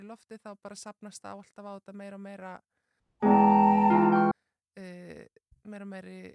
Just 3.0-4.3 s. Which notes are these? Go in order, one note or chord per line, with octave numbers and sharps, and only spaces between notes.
E2 G#3 G5 A5 A#5
E3 F4
G5 C#6 F6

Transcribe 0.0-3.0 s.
í lofti þá bara sapnast á alltaf á þetta meira og meira